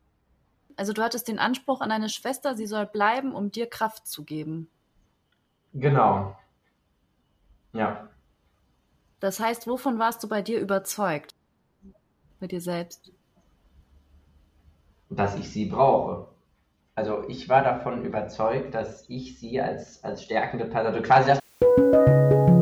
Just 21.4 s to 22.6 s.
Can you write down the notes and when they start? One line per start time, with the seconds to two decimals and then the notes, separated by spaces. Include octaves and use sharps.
21.62 B4
21.78 C#4
21.93 D#5
22.07 C#3
22.31 G#4
22.48 F3